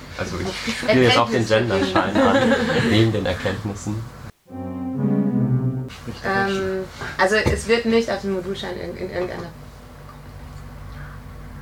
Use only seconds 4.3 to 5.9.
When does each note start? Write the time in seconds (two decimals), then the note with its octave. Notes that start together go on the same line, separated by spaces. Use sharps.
4.48 F#2 C4
4.97 C#3 G3 G#3 B3
5.34 B1 C3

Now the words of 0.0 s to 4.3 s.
also ich spiele jetzt auch den Genderschein an, neben den Erkenntnissen.